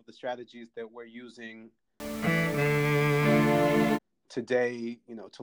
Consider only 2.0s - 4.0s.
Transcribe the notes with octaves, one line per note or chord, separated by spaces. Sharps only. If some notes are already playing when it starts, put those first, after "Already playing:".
Already playing: A3 D4 A4 D5
E3
D3
E3 A3 D4 F4 A4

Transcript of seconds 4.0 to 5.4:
today, you know, to